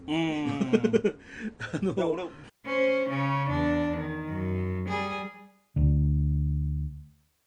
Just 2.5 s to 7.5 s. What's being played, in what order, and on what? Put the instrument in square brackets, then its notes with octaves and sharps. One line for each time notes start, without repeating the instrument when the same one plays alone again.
[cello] C#4 C5
C#3 C#4
E2 D4
D#3
F#2
G3 G#4
[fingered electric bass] D2 D3